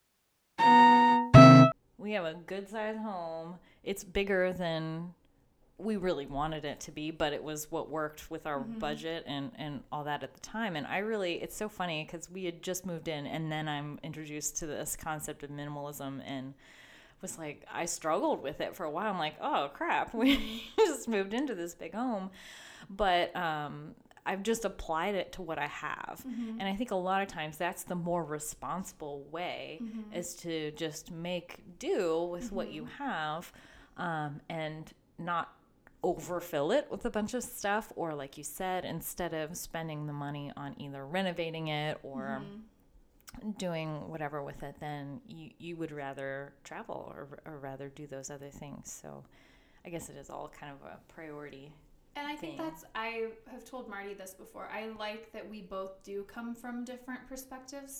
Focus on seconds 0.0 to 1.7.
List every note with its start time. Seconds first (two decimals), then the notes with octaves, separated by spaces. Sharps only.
0.59 B3 A#5
1.34 C3 D#3 C4 E5